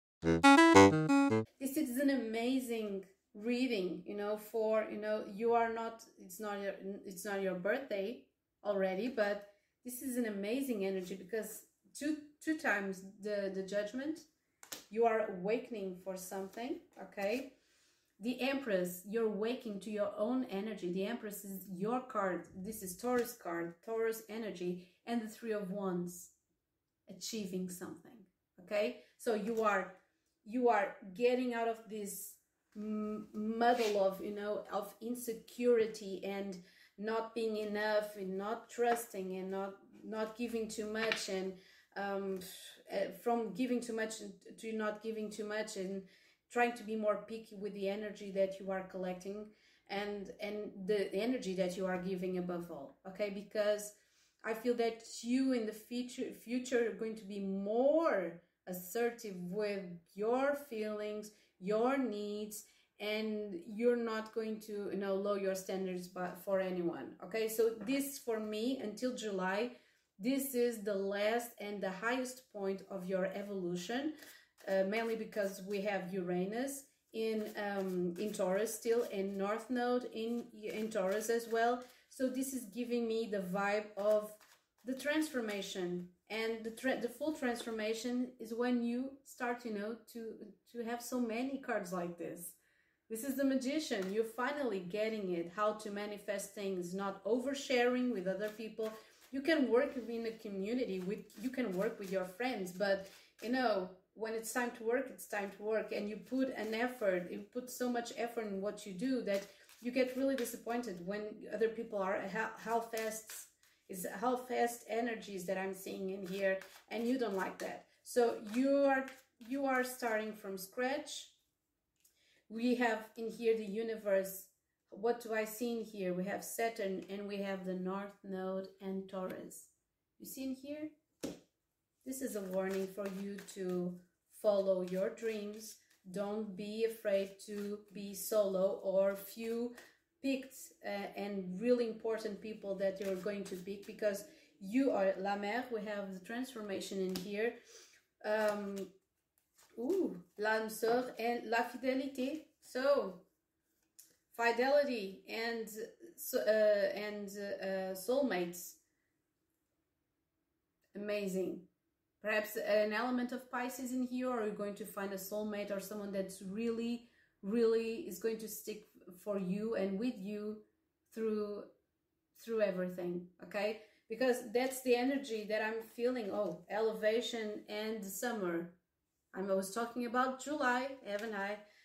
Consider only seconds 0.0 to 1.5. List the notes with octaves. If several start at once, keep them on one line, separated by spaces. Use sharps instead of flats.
E2
C#4
E4
G2
D#3
C#4
A2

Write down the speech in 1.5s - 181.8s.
This is an amazing reading, you know, for, you know, you are not, it's not your, it's not your birthday already, but this is an amazing energy because two, two times the, the judgment, you are awakening for something, okay? The Empress, you're waking to your own energy. The Empress is your card. This is Taurus card, Taurus energy, and the Three of Wands, achieving something. Okay, so you are you are getting out of this muddle of you know of insecurity and not being enough and not trusting and not not giving too much and um, eh, from giving too much to not giving too much and trying to be more picky with the energy that you are collecting and and the energy that you are giving above all okay? Because i feel that you in the future future are going to be more assertive with your feelings your needs and you're not going to you know lower your standards but for anyone okay so this for me until july this is the last and the highest point of your evolution uh, mainly because we have Uranus in um, in Taurus still and North Node in in Taurus as well. So this is giving me the vibe of the transformation and the tra- the full transformation is when you start you know to to have so many cards like this this is the magician you're finally getting it how to manifest things not oversharing with other people you can work in a community with you can work with your friends but you know when it's time to work, it's time to work. And you put an effort, you put so much effort in what you do that you get really disappointed when other people are how, how fast is how fast energies that I'm seeing in here and you don't like that. So you are you are starting from scratch. We have in here the universe. What do I see in here? We have Saturn and we have the North Node and Taurus. You see in here? This is a warning for you to follow your dreams. Don't be afraid to be solo or few picked uh, and really important people that you're going to pick because you are La Mer. We have the transformation in here. Um, ooh, l'âme sœur and la fidélité. So, fidelity and uh, and uh, soulmates. Amazing perhaps an element of Pisces in here, or you're going to find a soulmate or someone that's really, really is going to stick for you and with you through through everything. Okay, because that's the energy that I'm feeling. Oh, elevation and summer. I was talking about July, haven't I?